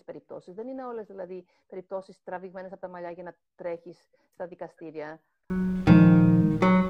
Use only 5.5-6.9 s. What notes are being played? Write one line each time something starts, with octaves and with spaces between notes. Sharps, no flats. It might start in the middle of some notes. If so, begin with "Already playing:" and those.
Already playing: F#3
A#2 D#3 F3 G#3
F#3